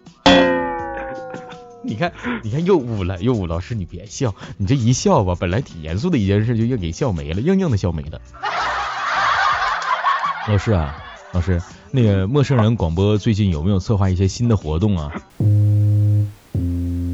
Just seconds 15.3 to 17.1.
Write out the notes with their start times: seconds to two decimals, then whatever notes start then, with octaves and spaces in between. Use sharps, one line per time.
15.40 G#2
16.55 F2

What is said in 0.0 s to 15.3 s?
你看，你看又污了，又污。老师，你别笑，你这一笑吧，本来挺严肃的一件事，就又给笑没了，硬硬的笑没了。老师啊，老师，那个陌生人广播最近有没有策划一些新的活动啊？